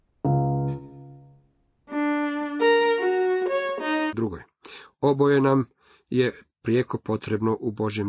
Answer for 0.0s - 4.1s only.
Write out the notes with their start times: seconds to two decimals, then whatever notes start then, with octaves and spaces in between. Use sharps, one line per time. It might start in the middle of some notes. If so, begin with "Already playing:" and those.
0.25 C#2
1.90 D4
2.61 A#4
2.99 F#4
3.49 C#5
3.81 D#4